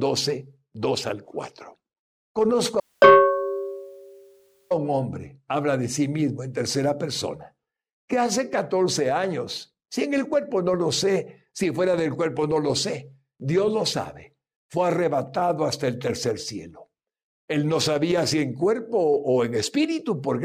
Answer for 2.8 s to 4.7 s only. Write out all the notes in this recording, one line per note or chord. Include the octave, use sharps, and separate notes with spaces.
G4 C#5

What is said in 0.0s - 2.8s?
12, 2 al 4. Conozco